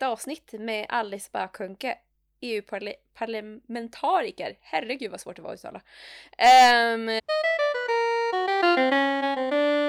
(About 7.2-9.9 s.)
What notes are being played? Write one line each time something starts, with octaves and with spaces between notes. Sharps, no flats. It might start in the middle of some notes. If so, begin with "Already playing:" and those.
D#5
E5
D5
B4
A#4
F#4
G4
F4
C4
C#4
C#4
C4
D4